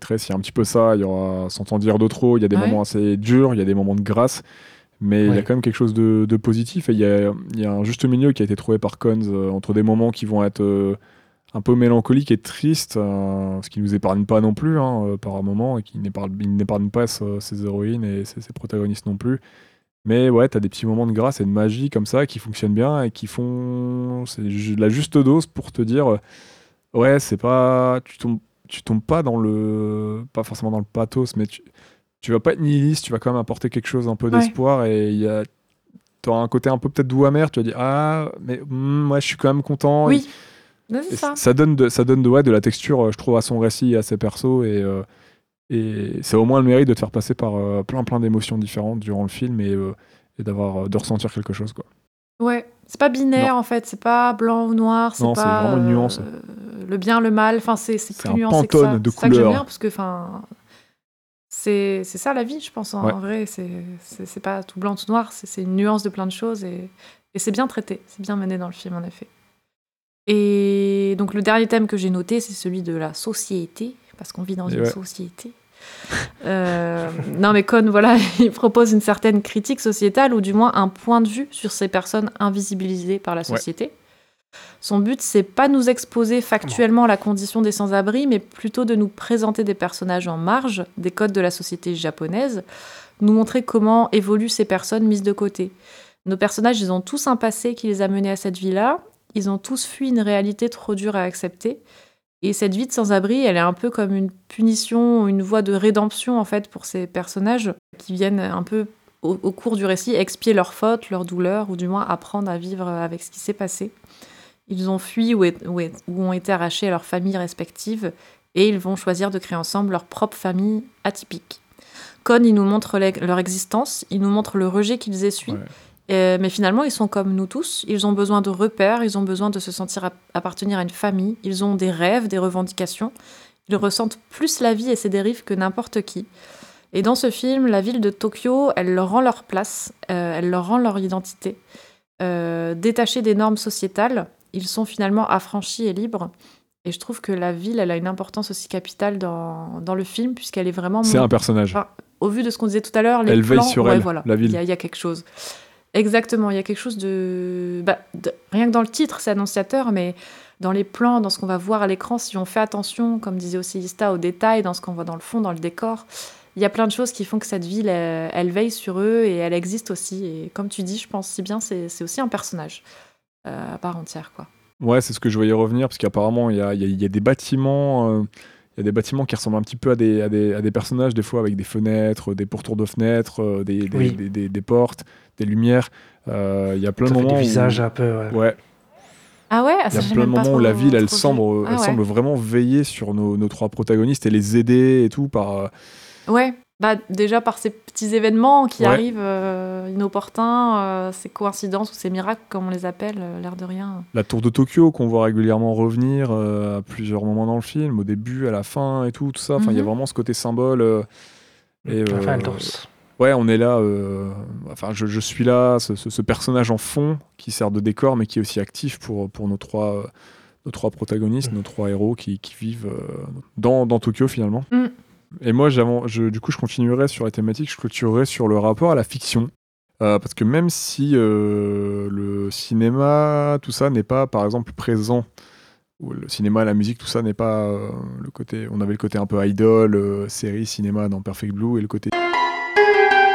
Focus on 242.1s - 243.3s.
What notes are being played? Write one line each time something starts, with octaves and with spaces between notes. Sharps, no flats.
F4
B5
G#4
G4
G4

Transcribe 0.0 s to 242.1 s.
13, il y a un petit peu ça, il y aura sans t'en dire de trop, il y a des Ouais. moments assez durs, il y a des moments de grâce, mais il y a quand même quelque chose de, de positif et il y a, il y a un juste milieu qui a été trouvé par Cons euh, entre des moments qui vont être euh, un peu mélancoliques et tristes, euh, ce qui nous épargne pas non plus hein, euh, par un moment et qui n'épargne il n'épargne pas ses héroïnes et ses, ses protagonistes non plus. Mais ouais, t'as des petits moments de grâce et de magie comme ça qui fonctionnent bien et qui font la juste dose pour te dire euh, ouais, c'est pas tu tombes tu tombes pas dans le pas forcément dans le pathos mais tu tu vas pas être nihiliste, tu vas quand même apporter quelque chose un peu Ouais. d'espoir et il y a t'auras un côté un peu peut-être doux amer, tu vas dire ah mais hmm, moi je suis quand même content. Oui, Ouais, Et ça. ça donne de, ça donne de, ouais, de la texture, euh, je trouve, à son récit et à ses persos. Et, euh, et c'est au moins le mérite de te faire passer par euh, plein plein d'émotions différentes durant le film. Et, euh, et d'avoir de ressentir quelque chose quoi. Ouais, c'est pas binaire en fait, c'est pas blanc ou noir, c'est pas vraiment une nuance. euh, le bien, le mal, enfin c'est c'est plus un nuancé que ça. de C'est ça que j'aime couleurs. bien parce que enfin c'est c'est ça la vie, je pense en Ouais. vrai, c'est c'est c'est pas tout blanc tout noir, c'est c'est une nuance de plein de choses et, et c'est bien traité, c'est bien mené dans le film en effet. Et donc le dernier thème que j'ai noté, c'est celui de la société parce qu'on vit dans Et une ouais. société. Euh, non mais Cohn, voilà, il propose une certaine critique sociétale ou du moins un point de vue sur ces personnes invisibilisées par la société. Son but, c'est pas nous exposer factuellement la condition des sans-abri, mais plutôt de nous présenter des personnages en marge des codes de la société japonaise, nous montrer comment évoluent ces personnes mises de côté. Nos personnages, ils ont tous un passé qui les a menés à cette vie-là, ils ont tous fui une réalité trop dure à accepter, et cette vie de sans-abri, elle est un peu comme une punition, une voie de rédemption en fait pour ces personnages qui viennent un peu au, cours du récit expier leurs fautes, leurs douleurs, ou du moins apprendre à vivre avec ce qui s'est passé. Ils ont fui ou, ont été arrachés à leurs familles respectives et ils vont choisir de créer ensemble leur propre famille atypique. Con, il nous montre leur existence, il nous montre le rejet qu'ils essuient. Euh, mais finalement, ils sont comme nous tous. Ils ont besoin de repères, ils ont besoin de se sentir ap- appartenir à une famille. Ils ont des rêves, des revendications. Ils ressentent plus la vie et ses dérives que n'importe qui. Et dans ce film, la ville de Tokyo, elle leur rend leur place, euh, elle leur rend leur identité. Euh, détachés des normes sociétales, ils sont finalement affranchis et libres. Et je trouve que la ville, elle a une importance aussi capitale dans, dans le film, puisqu'elle est vraiment C'est un personnage. Enfin, au vu de ce qu'on disait tout à l'heure, les Elle veille plans, sur ouais, elle, voilà, la ville. Il y, a- il y a quelque chose. Exactement, il y a quelque chose de... bah, de- Rien que dans le titre, c'est annonciateur, mais dans les plans, dans ce qu'on va voir à l'écran, si on fait attention, comme disait aussi Ista, aux détails, dans ce qu'on voit dans le fond, dans le décor, il y a plein de choses qui font que cette ville, elle, veille sur eux et elle existe aussi. Et comme tu dis, je pense si bien, c'est aussi un personnage euh, à part entière, quoi. Ouais, c'est ce que je voyais revenir, parce qu'apparemment, il y a des bâtiments. euh, il y a des bâtiments qui ressemblent un petit peu à des, à des, à des personnages, des fois avec des fenêtres, des pourtours de fenêtres, euh, des, des, Oui. des, des- des portes, des lumières. Euh, Il y a plein de moments. des où- visages un peu. ouais. Ouais, Ah ouais ah, il y ça, a plein de moments où la ville, elle semble, Ah elle ouais. semble vraiment veiller sur nos, nos trois protagonistes et les aider et tout par. euh, Ouais, bah déjà par ces petits événements qui Ouais. arrivent euh, inopportuns, euh, ces coïncidences ou ces miracles, comme on les appelle, euh, l'air de rien. La tour de Tokyo qu'on voit régulièrement revenir euh, à plusieurs moments dans le film, au début, à la fin et tout, tout ça. Enfin, il y a Mhm. vraiment ce côté symbole. euh, et, Enfin, elle danse. Ouais, on est là. euh, enfin, je, je suis là, ce, ce- ce personnage en fond qui sert de décor, mais qui est aussi actif pour, pour nos trois, euh, nos trois protagonistes, nos trois héros qui, qui vivent euh, dans, dans Tokyo finalement. Mm. Et moi, je, du coup, je continuerai sur la thématique, je clôturerai sur le rapport à la fiction. Euh, parce que même si euh, le cinéma, tout ça n'est pas, par exemple, présent, ou le cinéma, la musique, tout ça n'est pas euh, le côté. On avait le côté un peu idol, série, cinéma dans Perfect Blue, et le côté